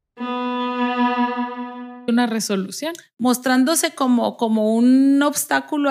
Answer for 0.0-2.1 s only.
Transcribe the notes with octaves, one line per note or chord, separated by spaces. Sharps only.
B3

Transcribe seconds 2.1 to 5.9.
una resolución. Mostrándose como, como un obstáculo